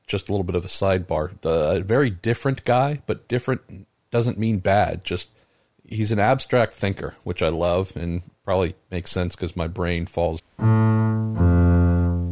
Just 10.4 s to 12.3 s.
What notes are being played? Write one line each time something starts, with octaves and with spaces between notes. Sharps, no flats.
A2
F2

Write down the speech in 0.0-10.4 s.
Just a little bit of a sidebar. a very different guy, but different doesn't mean bad. Just he's an abstract thinker, which I love, and probably makes sense because my brain falls